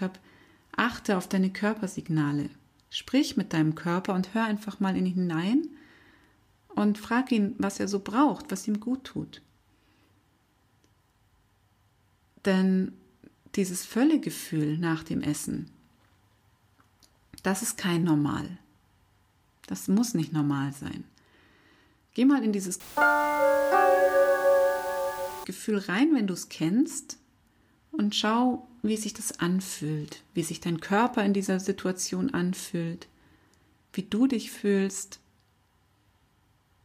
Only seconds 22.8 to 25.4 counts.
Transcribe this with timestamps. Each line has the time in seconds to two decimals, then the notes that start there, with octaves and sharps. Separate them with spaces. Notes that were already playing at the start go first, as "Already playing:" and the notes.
22.97 D4 F5
23.38 C#5
23.72 F#4 G4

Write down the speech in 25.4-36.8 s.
Gefühl rein, wenn du es kennst, und schau, wie sich das anfühlt, wie sich dein Körper in dieser Situation anfühlt, wie du dich fühlst.